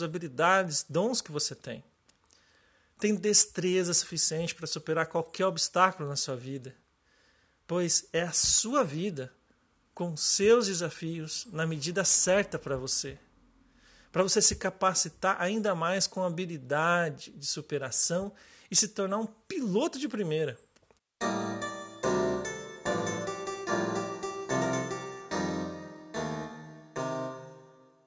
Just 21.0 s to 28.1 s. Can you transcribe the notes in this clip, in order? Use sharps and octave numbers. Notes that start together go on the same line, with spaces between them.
A2 G3 A#3 D#5
D5
D2 C3 D#3 G3 C5
A4
A1 G2 D3 F3 D5
A4
G4
G4
A#1 A2 G3 A#3 F4
G4
G4
C2 C3 F3 A4
A#4
A4
G4
F2 D#3 G3 D#4
D#2 D#3 A3
C3 D#3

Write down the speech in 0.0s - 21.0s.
habilidades, dons que você tem. Tem destreza suficiente para superar qualquer obstáculo na sua vida, pois é a sua vida, com seus desafios, na medida certa para você. Para você se capacitar ainda mais com habilidade de superação e se tornar um piloto de primeira